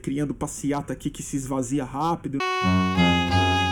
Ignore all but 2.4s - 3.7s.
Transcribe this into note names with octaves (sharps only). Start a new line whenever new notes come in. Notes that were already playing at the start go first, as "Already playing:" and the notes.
Already playing: F#4
F#2
F2 G#4
F#2 G#4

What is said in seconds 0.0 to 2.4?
criando passeata aqui que se esvazia rápido,